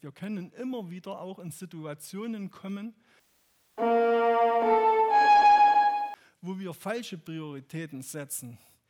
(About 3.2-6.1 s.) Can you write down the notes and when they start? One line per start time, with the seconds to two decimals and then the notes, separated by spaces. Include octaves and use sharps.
3.79 A#3
4.64 A4
5.10 G#5